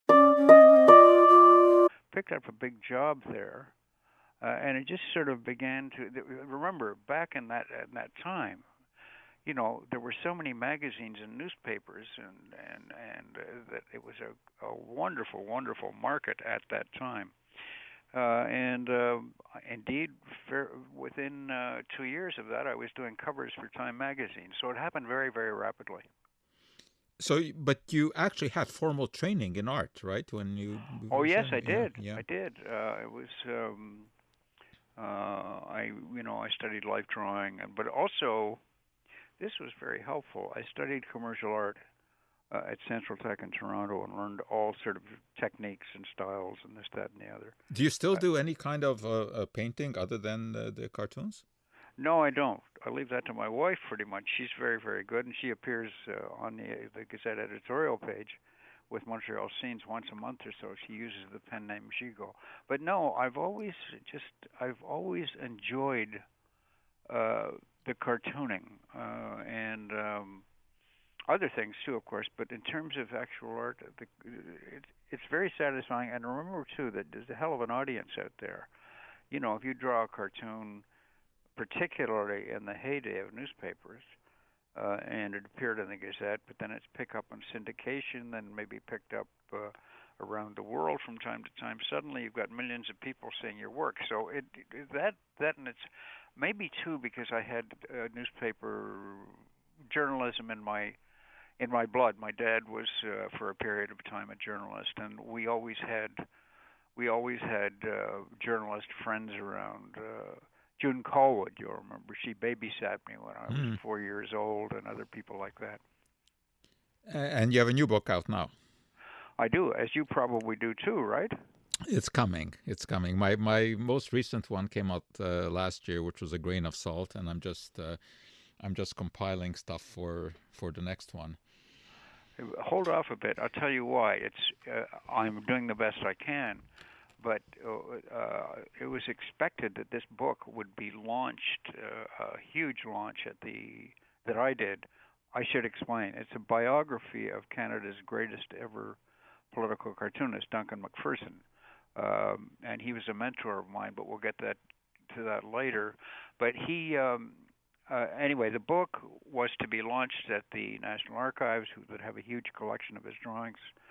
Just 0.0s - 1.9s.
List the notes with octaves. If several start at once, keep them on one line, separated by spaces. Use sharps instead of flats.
C#4 D5
C#4
D#5
C4
C#4
C4
F4 D5
F4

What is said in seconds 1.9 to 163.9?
picked up a big job there. Uh, and it just sort of began to remember back in that in that time you know there were so many magazines and newspapers and and and uh, that it was a, a wonderful wonderful market at that time Uh, and uh, indeed, fair, within uh, two years of that, I was doing covers for Time magazine. So it happened very, very rapidly. So, but you actually had formal training in art, right? When you. Oh yes, I did. Yeah, I did. Uh, it was. Um, uh, I, you know, I studied life drawing, but also, this was very helpful. I studied commercial art uh, at Central Tech in Toronto and learned all sort of techniques and styles and this, that, and the other. Do you still uh, do any kind of uh, uh painting other than the cartoons? No, I don't. I leave that to my wife pretty much. She's very, very good, and she appears uh, on the the Gazette editorial page with Montreal Scenes once a month or so. She uses the pen name Gigot. But no, I've always just I've always enjoyed uh, the cartooning uh, and um, other things too, of course. But in terms of actual art, the, it, it's very satisfying. And remember too that there's a hell of an audience out there. You know, if you draw a cartoon particularly in the heyday of newspapers. Uh, and it appeared in the Gazette, but then it's picked up on syndication, then maybe picked up uh, around the world from time to time. Suddenly, you've got millions of people seeing your work. So it, it that that and it's maybe too because I had uh, newspaper journalism in my in my blood. My dad was uh, for a period of time a journalist, and we always had we always had uh, journalist friends around. Uh, June Callwood, you'll remember. She babysat me when I was mm. four years old, and other people like that. And you have a new book out now. I do, as you probably do too, right? It's coming. It's coming. My my most recent one came out uh, last year, which was a grain of salt, and I'm just uh, I'm just compiling stuff for for the next one. Hold off a bit. I'll tell you why. It's uh, I'm doing the best I can but uh, it was expected that this book would be launched, uh, a huge launch at the that I did. I should explain. It's a biography of Canada's greatest ever political cartoonist, Duncan Macpherson, um, and he was a mentor of mine. But we'll get that to that later. But he. Um, uh, anyway, the book was to be launched at the National Archives, who would have a huge collection of his drawings